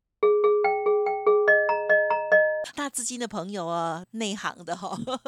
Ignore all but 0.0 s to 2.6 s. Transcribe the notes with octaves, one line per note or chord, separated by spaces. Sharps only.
G#4
G#4
G5
G#4
G5
G#4
D#5
A#5
D#5
A#5
D#5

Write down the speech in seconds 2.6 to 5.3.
大资金的朋友哦，内行的哈，